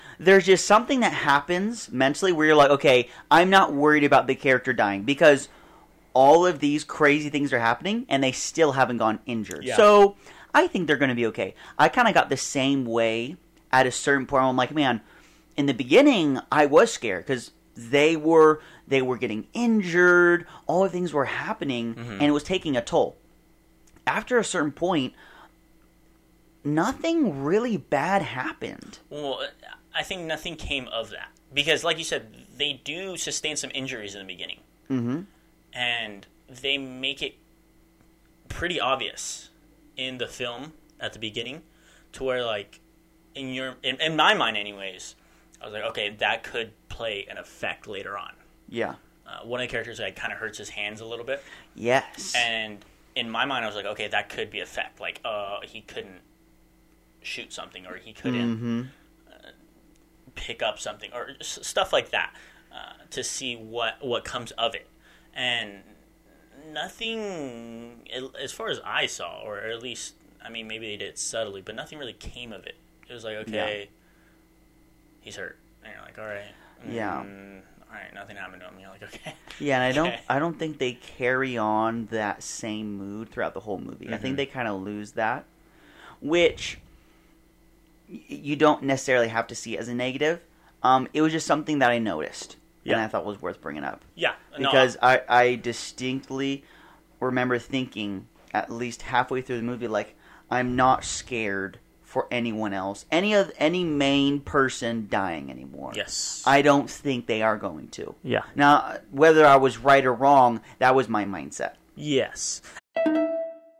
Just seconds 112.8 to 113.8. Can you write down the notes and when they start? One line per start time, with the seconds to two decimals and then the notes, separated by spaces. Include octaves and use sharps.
112.97 E5
113.06 D#4
113.15 E5